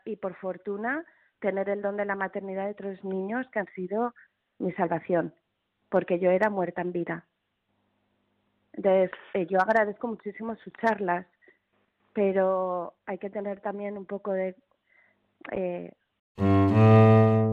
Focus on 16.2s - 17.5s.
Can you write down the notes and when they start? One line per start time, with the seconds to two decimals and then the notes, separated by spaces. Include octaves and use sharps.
16.39 G2
16.73 A2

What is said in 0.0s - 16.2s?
y por fortuna, tener el don de la maternidad de tres niños que han sido mi salvación, porque yo era muerta en vida. Entonces, eh, yo agradezco muchísimo sus charlas, pero hay que tener también un poco de eh,